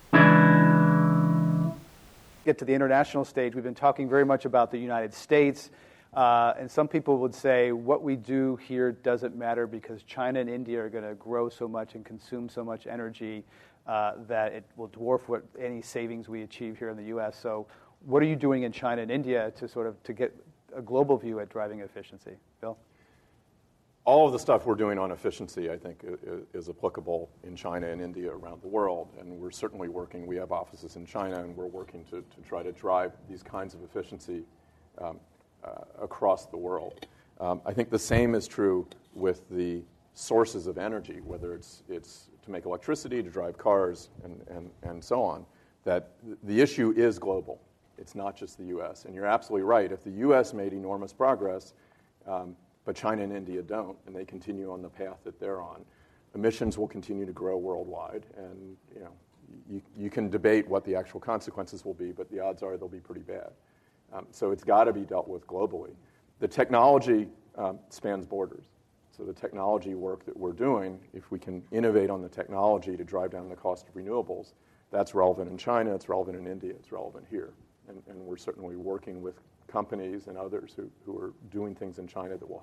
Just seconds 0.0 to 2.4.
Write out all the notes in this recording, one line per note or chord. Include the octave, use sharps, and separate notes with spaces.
C#3 E3 G#3 D4 E4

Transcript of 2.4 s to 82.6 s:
get to the international stage. We've been talking very much about the United States. Uh, and some people would say what we do here doesn't matter because China and India are going to grow so much and consume so much energy that it will dwarf what any savings we achieve here in the U.S. So, what are you doing in China and India to sort of to get a global view at driving efficiency, Bill? All of the stuff we're doing on efficiency, I think, is applicable in China and India around the world. And we're certainly working, we have offices in China, and we're working to, to try to drive these kinds of efficiency um, uh, across the world. Um, I think the same is true with the sources of energy, whether it's, it's to make electricity, to drive cars, and, and, and so on, that the issue is global. It's not just the US. And you're absolutely right. If the US made enormous progress, um, but China and India don't, and they continue on the path that they're on, emissions will continue to grow worldwide. And you, know, you, you can debate what the actual consequences will be, but the odds are they'll be pretty bad. Um, so it's got to be dealt with globally. The technology um, spans borders. So the technology work that we're doing, if we can innovate on the technology to drive down the cost of renewables, that's relevant in China, it's relevant in India, it's relevant here. And, and we're certainly working with companies and others who, who are doing things in China that will